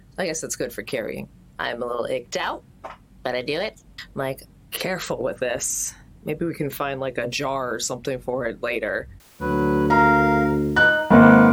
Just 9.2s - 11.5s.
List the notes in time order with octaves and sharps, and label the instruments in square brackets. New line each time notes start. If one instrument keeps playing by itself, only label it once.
[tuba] D2 [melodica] F#3 B4
[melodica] A#4 F5 [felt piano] A#5
[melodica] D#4 [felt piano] F#6
[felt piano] G#1 [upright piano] A#3 C4 [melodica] B4 F#5 D6